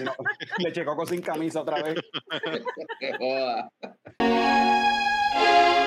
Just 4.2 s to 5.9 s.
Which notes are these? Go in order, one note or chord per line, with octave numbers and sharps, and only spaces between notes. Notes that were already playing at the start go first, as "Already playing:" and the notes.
Already playing: A#3 C#4 F#4
G#5
C#4 F4 G#4 F5